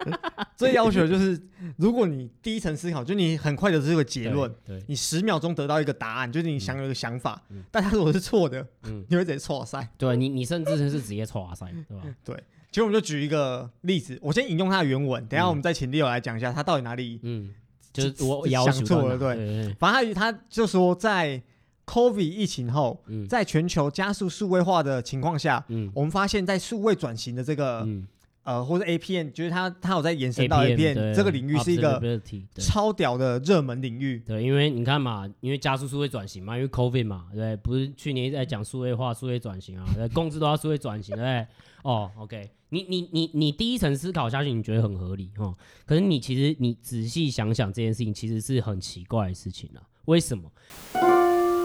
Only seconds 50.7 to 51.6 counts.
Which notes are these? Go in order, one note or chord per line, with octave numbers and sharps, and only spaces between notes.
F#5
F4
D5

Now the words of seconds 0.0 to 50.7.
最要求就是，如果你第一层思考，就你很快的这个结论，对，你十秒钟得到一个答案，就是你想有一个想法，但他如果是错的，嗯，你会直接错赛。对你，你甚至是直接错赛，对吧？对。其实我们就举一个例子，我先引用他的原文，等下我们再请 Leo 来讲一下他到底哪里，嗯，就是我想错了，对。反正他他就说在。COVID 疫情后，嗯、在全球加速数位化的情况下，嗯、我们发现，在数位转型的这个，嗯、呃，或者 A P N，就是它它有在延伸到 APM 这个领域，是一个 超屌的热门领域。对，因为你看嘛，因为加速数位转型嘛，因为 COVID 嘛，对，不是去年一直在讲数位化、数位转型啊，对， 公司都要数位转型，对？哦，OK，你你你你第一层思考下去，你觉得很合理哦，可是你其实你仔细想想这件事情，其实是很奇怪的事情啊。为什么？